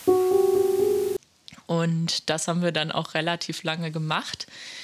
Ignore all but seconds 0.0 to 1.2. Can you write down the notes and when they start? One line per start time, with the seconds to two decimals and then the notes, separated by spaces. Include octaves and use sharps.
0.07 F#4
0.31 G4
0.55 G4
0.79 G#4